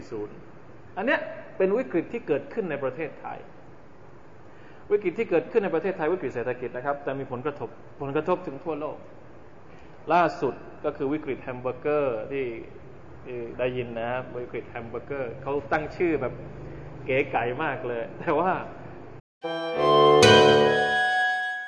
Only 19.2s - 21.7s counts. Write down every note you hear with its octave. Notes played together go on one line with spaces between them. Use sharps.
E3 G5
D2 A3 C6
B4 D#5 G6
F#5 G#6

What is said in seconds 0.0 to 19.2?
40 อันเนี้ย เป็นวิกฤตที่เกิดขึ้นในประเทศไทยวิกฤตที่เกิดขึ้นในประเทศไทยวิกฤตเศรษฐกิจนะครับ แต่มีผลกระทบผลกระทบถึงทั่วโลกล่าสุดก็คือวิกฤตแฮมเบอร์เกอร์ที่ได้ยินนะครับวิกฤตแฮมเบอร์เกอร์เขาตั้งชื่อแบบเก๋ไก๋มากเลย แต่ว่า